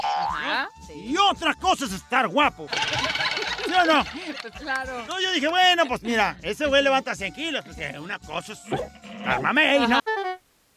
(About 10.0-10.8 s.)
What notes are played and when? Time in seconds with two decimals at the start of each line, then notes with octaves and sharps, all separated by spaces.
10.07 A4
10.16 G4
10.24 F#4